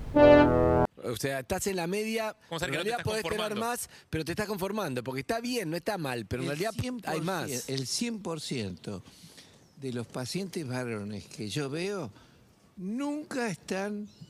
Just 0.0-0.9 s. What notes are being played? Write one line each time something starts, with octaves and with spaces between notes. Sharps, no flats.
E2 B2 D4